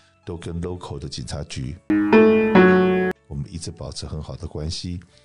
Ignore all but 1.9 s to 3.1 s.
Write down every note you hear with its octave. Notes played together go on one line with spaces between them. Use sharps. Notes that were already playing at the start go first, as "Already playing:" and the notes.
Already playing: G#2
A3
F#3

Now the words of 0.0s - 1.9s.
都跟 local 的警察局